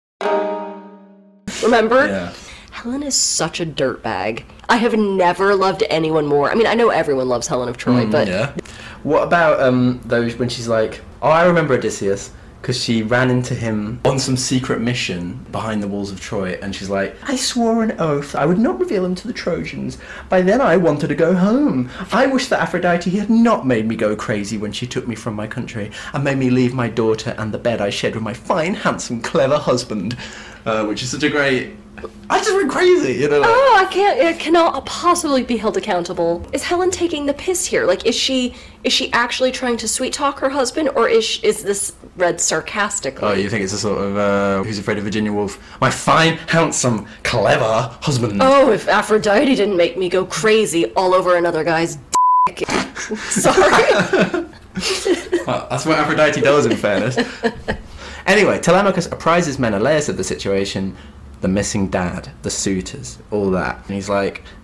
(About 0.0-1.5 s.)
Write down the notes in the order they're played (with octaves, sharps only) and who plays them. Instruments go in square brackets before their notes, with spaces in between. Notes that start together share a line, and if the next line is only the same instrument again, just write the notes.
[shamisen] G3 G#3 D#4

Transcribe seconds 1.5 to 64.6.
Remember?" yeah. Helen is such a dirtbag. I have never loved anyone more. I mean, I know everyone loves Helen of Troy, but Yeah. What about um those when she's like, oh, I remember Odysseus because she ran into him on some secret mission behind the walls of Troy, and she's like, I swore an oath I would not reveal him to the Trojans. By then, I wanted to go home. I wish that Aphrodite had not made me go crazy when she took me from my country and made me leave my daughter and the bed I shared with my fine, handsome, clever husband. Uh, which is such a great. I just went crazy, you know. Like, Oh, I can't. It cannot possibly be held accountable. Is Helen taking the piss here? Like, is she is she actually trying to sweet talk her husband, or is sh- is this read sarcastically? Oh, you think it's a sort of uh, who's afraid of Virginia Woolf? My fine, handsome, clever husband. Oh, if Aphrodite didn't make me go crazy all over another guy's dick. Sorry. Well, that's what Aphrodite does, in fairness. anyway, Telemachus apprises Menelaus of the situation, the missing dad, the suitors, all that. And he's like,